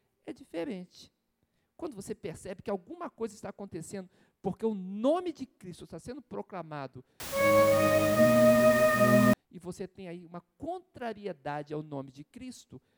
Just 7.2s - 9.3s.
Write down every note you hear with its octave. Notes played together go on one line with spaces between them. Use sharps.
G#2 D#3 G#3 C#5
D#5
B2 A#3 D#5
B2 G#3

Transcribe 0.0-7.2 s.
é diferente. Quando você percebe que alguma coisa está acontecendo porque o nome de Cristo está sendo proclamado